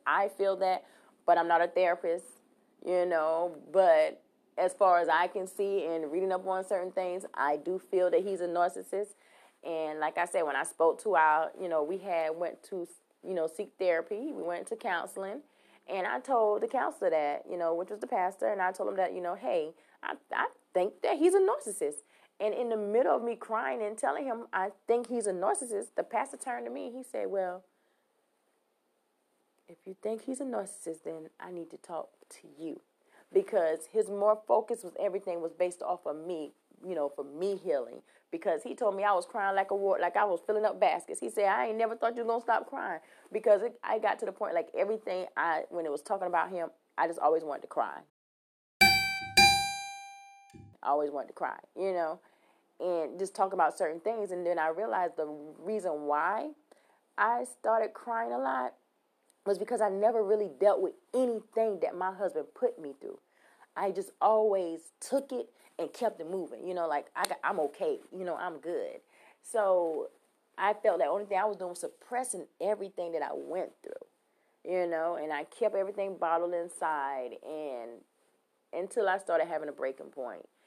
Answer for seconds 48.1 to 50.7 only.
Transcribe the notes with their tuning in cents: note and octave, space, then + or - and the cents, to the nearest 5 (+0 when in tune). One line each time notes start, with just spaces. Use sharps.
G5 -15
G5 +20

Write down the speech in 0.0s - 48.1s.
I feel that, but I'm not a therapist, you know. But as far as I can see and reading up on certain things, I do feel that he's a narcissist. And like I said, when I spoke to our, you know, we had went to, you know, seek therapy. We went to counseling, and I told the counselor that, you know, which was the pastor, and I told him that, you know, hey, I I think that he's a narcissist. And in the middle of me crying and telling him I think he's a narcissist, the pastor turned to me and he said, Well, if you think he's a narcissist, then I need to talk to you. Because his more focus was everything was based off of me, you know, for me healing. Because he told me I was crying like a war, like I was filling up baskets. He said, I ain't never thought you were going to stop crying. Because it, I got to the point, like everything I, when it was talking about him, I just always wanted to cry.